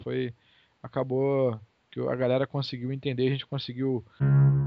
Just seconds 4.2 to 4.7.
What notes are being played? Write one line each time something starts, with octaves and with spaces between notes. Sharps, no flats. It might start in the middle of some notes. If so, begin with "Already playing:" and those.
Already playing: C#2 C#3